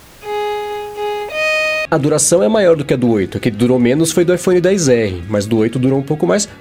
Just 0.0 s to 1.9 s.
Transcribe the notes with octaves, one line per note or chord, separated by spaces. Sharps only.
G#4
G#4
D#5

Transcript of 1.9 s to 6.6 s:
A duração é maior do que a do 8. A que durou menos foi do iPhone 10R, mas do 8 durou um pouco mais.